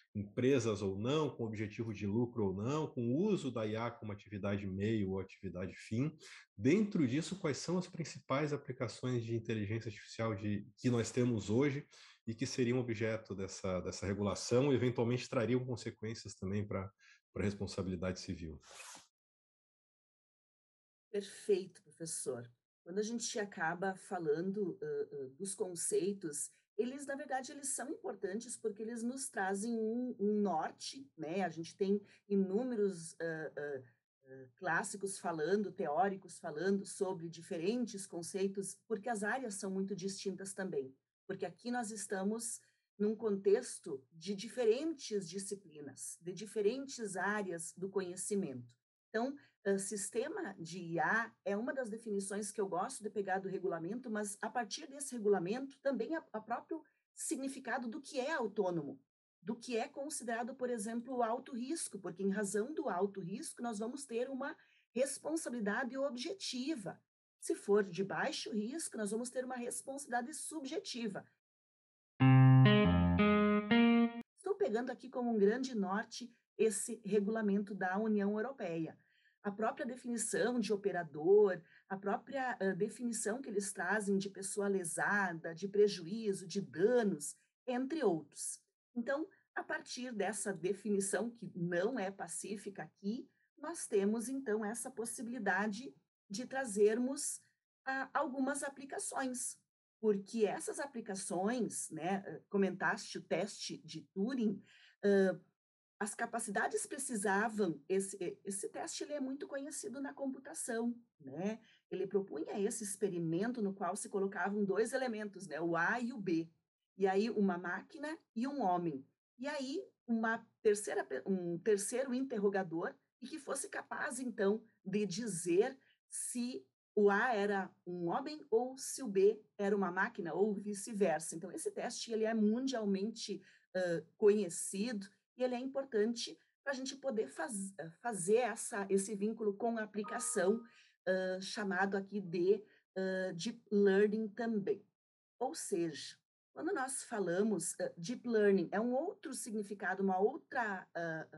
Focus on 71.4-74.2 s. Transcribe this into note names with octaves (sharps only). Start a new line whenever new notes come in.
C3
G#3
F2
G#3
A#3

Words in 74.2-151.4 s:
Estou pegando aqui como um grande norte esse regulamento da União Europeia a própria definição de operador, a própria uh, definição que eles trazem de pessoa lesada, de prejuízo, de danos, entre outros. Então, a partir dessa definição, que não é pacífica aqui, nós temos então essa possibilidade de trazermos uh, algumas aplicações, porque essas aplicações, né, comentaste o teste de Turing, uh, as capacidades precisavam, esse, esse teste ele é muito conhecido na computação, né? Ele propunha esse experimento no qual se colocavam dois elementos, né? O A e o B. E aí uma máquina e um homem. E aí uma terceira, um terceiro interrogador e que fosse capaz, então, de dizer se o A era um homem ou se o B era uma máquina ou vice-versa. Então, esse teste ele é mundialmente uh, conhecido e ele é importante para a gente poder faz, fazer essa, esse vínculo com a aplicação, uh, chamado aqui de uh, Deep Learning também. Ou seja, quando nós falamos uh, Deep Learning, é um outro significado, uma outra,